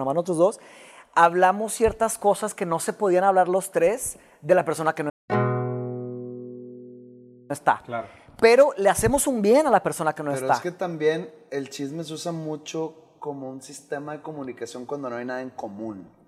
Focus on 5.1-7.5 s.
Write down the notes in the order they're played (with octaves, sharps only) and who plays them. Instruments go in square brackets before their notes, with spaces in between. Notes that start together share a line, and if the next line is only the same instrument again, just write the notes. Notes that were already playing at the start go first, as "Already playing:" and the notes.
[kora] B2 G#3 F#4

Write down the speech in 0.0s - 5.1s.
más nosotros dos. Hablamos ciertas cosas que no se podían hablar los tres de la persona que no